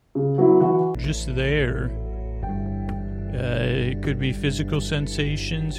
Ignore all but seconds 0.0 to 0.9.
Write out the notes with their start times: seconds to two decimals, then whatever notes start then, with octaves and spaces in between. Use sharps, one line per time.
0.15 C#3
0.38 F#3 B3 E4
0.60 E3 F#4 F#5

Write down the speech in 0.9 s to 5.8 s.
just there. Uh, it could be physical sensations.